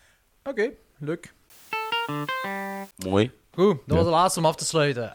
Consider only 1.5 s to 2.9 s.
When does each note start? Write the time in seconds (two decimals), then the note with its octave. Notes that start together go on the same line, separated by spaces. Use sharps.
1.73 A4
1.92 A#4
2.09 D3
2.29 C5
2.44 G3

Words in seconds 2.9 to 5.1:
Mooi. Goed, dat was de laatste om af te sluiten.